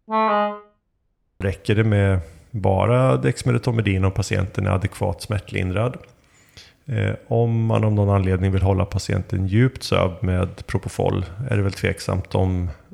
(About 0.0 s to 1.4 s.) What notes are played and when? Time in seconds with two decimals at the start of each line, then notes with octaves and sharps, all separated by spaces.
0.10 A3
0.28 G#3